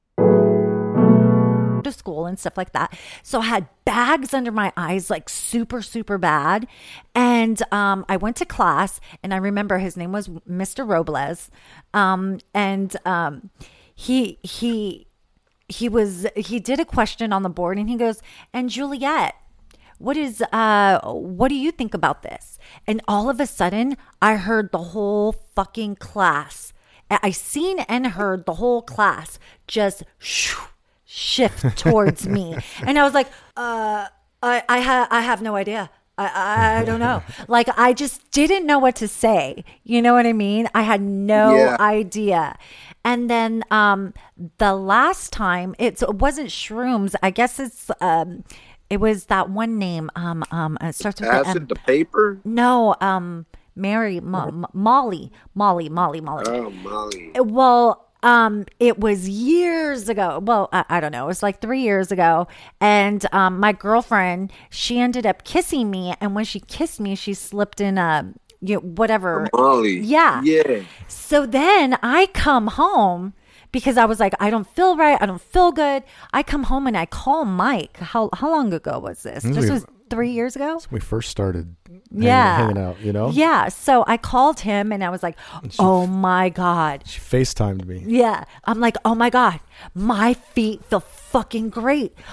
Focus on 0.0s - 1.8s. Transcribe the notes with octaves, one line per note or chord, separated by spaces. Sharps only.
A2 F#3 A3 G#4 B4
B2 F#3 A3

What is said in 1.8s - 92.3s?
to school and stuff like that. So I had bags under my eyes, like super, super bad. And um, I went to class, and I remember his name was Mr. Robles, um, and um, he he he was he did a question on the board, and he goes, "And Juliet." what is uh what do you think about this and all of a sudden i heard the whole fucking class i seen and heard the whole class just shoo, shift towards me and i was like uh i i, ha- I have no idea I, I I don't know. Like I just didn't know what to say. You know what I mean? I had no Yeah. idea. And then um the last time it's, it wasn't shrooms. I guess it's um it was that one name um um it starts with the M. Acid the paper. No, um Mary Mo- Mo- Molly Molly Molly Molly. Oh, Molly. Well, um, it was years ago. Well, I, I don't know. It was like three years ago. And um, my girlfriend, she ended up kissing me, and when she kissed me, she slipped in a you know, whatever. Molly. Yeah. Yeah. So then I come home because I was like, I don't feel right. I don't feel good. I come home and I call Mike. How how long ago was this? This was three years ago. So We first started hanging, Yeah. hanging out, you know? Yeah. So I called him and I was like, Oh my god. She FaceTimed me. Yeah. I'm like, oh my God, my feet feel fucking great.